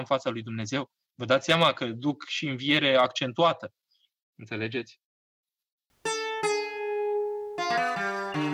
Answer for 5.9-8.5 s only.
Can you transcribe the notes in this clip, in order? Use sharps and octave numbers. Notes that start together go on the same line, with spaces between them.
A4
G#4
F4
A#3
B3
G3
D3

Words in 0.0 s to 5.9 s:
în fața lui Dumnezeu, vă dați seama că duc și înviere accentuată. Înțelegeți?